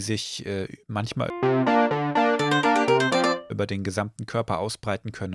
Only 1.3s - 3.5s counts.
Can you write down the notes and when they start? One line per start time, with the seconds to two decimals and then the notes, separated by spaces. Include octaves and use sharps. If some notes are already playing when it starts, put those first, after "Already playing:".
Already playing: F4
1.43 C3
1.66 A#3 D4
1.91 D3
2.15 A#3 D4
2.39 D3 D5
2.51 C5
2.63 A#3 D4 A#4
2.76 G4
2.87 C3 A#4
3.00 C5
3.12 F3 C4 D5
3.24 D5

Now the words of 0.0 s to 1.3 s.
sich äh, manchmal